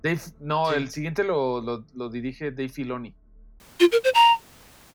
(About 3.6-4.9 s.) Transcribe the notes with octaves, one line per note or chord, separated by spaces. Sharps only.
F4
A#4
C5
A#5